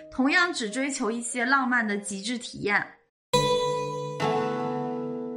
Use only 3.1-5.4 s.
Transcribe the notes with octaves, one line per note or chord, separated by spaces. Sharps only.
D3 B4
E3 A3 B3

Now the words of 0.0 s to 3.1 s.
同样只追求一些浪漫的极致体验，